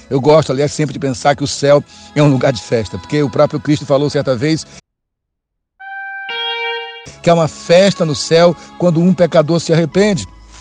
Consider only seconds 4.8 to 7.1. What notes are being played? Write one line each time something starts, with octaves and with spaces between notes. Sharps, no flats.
G5
A#4